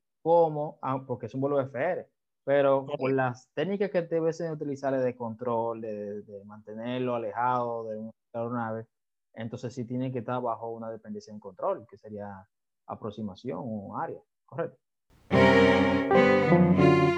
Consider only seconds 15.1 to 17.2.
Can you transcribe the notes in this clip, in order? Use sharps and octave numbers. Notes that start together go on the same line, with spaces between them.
F#2 C3 G3 C4 C#4 A#4
G2 D3 B3 G4 C5
F#2 D#3 F3
D3 C#4 F4 F#4